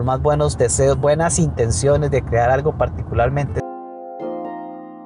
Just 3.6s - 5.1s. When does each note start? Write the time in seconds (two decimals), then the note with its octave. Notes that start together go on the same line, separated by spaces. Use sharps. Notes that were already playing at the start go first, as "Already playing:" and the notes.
Already playing: G#3 C4 F4
4.19 F3 A#3 D#4 C6
4.44 A#5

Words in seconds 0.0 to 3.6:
más buenos deseos, buenas intenciones de crear algo particularmente